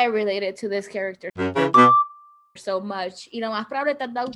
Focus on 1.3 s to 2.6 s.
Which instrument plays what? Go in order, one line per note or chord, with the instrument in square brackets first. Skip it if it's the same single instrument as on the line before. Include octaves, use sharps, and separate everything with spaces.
[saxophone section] F#2
C#3 E3
[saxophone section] B2 [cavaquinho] D6